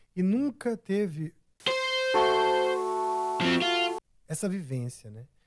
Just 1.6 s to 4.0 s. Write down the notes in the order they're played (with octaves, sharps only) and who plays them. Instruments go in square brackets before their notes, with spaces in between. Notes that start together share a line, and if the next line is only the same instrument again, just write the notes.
[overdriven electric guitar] C5
[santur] A3 F#4 A4
[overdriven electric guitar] F3 C4
F4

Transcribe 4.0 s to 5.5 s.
essa vivência, né?